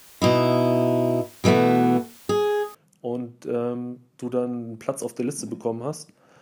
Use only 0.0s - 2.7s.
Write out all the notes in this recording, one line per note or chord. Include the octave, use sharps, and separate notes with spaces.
B2 D#4 E4
B2 E3 A3 B3 F#4
G#4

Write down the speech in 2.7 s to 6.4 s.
und ähm, du dann einen Platz auf der Liste bekommen hast.